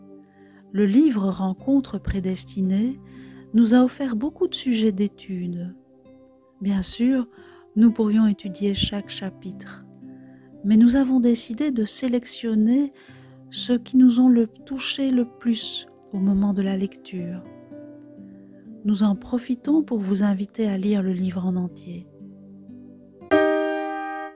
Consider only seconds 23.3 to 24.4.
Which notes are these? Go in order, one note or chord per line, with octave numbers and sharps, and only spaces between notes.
D#4 G4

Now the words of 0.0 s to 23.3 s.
Le livre Rencontres prédestinées nous a offert beaucoup de sujets d'études Bien sûr, nous pourrions étudier chaque chapitre, mais nous avons décidé de sélectionner ceux qui nous ont le touché le plus au moment de la lecture. Nous en profitons pour vous inviter à lire le livre en entier.